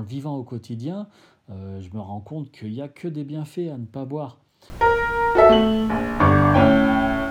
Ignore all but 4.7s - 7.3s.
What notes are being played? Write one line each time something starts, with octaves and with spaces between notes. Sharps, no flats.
A#4
F#4 A4 E5
A3 F#7
A#1
G1 D3 C#6 D6
A2 C#4 G5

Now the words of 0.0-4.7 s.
le vivant au quotidien, je me rends compte qu'il n'y a que des bienfaits à ne pas boire.